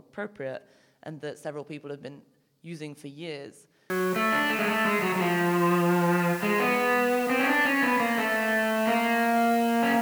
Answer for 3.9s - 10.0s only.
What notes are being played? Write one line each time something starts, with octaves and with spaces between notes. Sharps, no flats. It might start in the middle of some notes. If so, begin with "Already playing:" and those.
Already playing: F#3
A3
D4
A3
G#3
A3
G#3
F#3
F#3
F3
G#3
B3
C4
C#4
D4
C#4
B3
A#3
A3
A#3
C#4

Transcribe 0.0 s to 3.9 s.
appropriate, and that several people have been using for years.